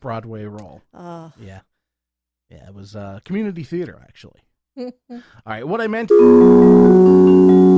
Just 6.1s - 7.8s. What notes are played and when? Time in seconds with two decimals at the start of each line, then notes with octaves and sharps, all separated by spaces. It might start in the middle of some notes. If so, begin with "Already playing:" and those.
Already playing: F4 G#4
6.19 B3
6.41 F#3
6.62 F#3
6.85 F#4
7.06 C#4
7.27 C#4
7.49 F#3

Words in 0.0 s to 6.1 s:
Broadway role. Ah, Yeah. Yeah, it was uh, community theater, actually. All right, what I meant